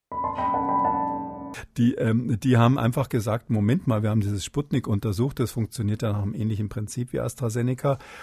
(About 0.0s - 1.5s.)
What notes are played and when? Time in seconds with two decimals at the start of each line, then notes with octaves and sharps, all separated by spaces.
0.12 B5
0.24 A5 C6
0.38 G5 B5
0.54 F#5 A5
0.69 G5 B5
0.84 F#5 A5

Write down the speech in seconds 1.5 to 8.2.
die, ähm, die haben einfach gesagt, Moment mal, wir haben dieses Sputnik untersucht, das funktioniert ja nach einem ähnlichen Prinzip wie AstraZeneca